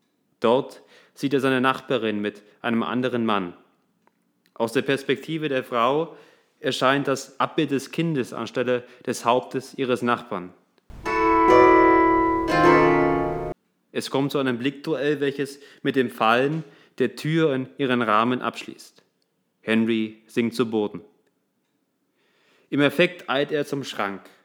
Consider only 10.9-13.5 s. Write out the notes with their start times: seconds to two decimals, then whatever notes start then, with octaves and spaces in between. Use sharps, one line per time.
11.06 E4 F#4 A4
11.48 A2 F#4 B4 D5 D#5
12.48 D#3 C4 F4
12.64 B2 C#4 F4 A4 A#4 B5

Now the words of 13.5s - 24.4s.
Es kommt zu einem Blickduell, welches mit dem Fallen der Tür in ihren Rahmen abschließt. Henry sinkt zu Boden. Im Effekt eilt er zum Schrank,